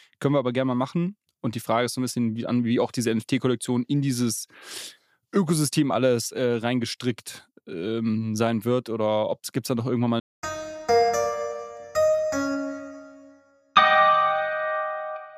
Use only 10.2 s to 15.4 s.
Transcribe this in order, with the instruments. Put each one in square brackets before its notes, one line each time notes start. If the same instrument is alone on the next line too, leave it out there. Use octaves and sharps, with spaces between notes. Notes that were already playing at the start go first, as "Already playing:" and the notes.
[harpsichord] D#4
A#3
D5
D#5
C#4
[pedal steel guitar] D#5 F#5 G5 D6 D#6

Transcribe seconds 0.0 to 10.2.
Können wir aber gerne mal machen. Und die Frage ist so ein bisschen, wie, an, wie auch diese NFT-Kollektion in dieses Ökosystem alles äh, reingestrickt ähm, sein wird oder ob es gibt da noch irgendwann mal